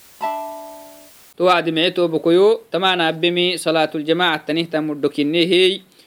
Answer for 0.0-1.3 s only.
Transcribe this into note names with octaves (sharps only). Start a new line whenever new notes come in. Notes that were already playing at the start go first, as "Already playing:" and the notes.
D4 E5 A5 B5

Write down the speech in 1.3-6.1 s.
أما هتاديك من أن معتو بكيوي يما حا صلاة الجماعة مدت آه يبتهتن أحاديث أما هتاديك من أن ما وقت سببها دقوس هاين معتو بكيوي سين الكادوكو من أيديراي دقوس هاين دقوس هاين نوبهن نيملي كادوك تامنم أحسنه تنيهي توعد معتو بكيو تمانا بمي صلاة الجماعة تنيه تمدكنيهي